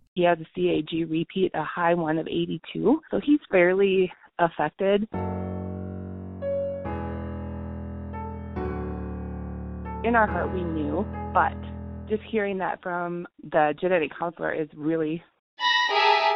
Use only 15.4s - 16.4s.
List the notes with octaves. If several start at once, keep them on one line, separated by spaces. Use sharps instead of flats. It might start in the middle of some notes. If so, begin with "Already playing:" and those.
A5 B5 A#6
G4 G#4 A#4 E5 G#5 A5